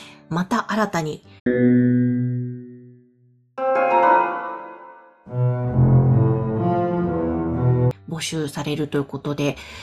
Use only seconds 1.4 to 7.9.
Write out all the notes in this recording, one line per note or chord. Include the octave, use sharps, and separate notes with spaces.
B2
C4
C#5 F5 G#5 C#6
F3 A3 A#5
D4 E4 B4 E6
B2
F1
A2
F3
E2
B2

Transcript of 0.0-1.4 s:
また新たに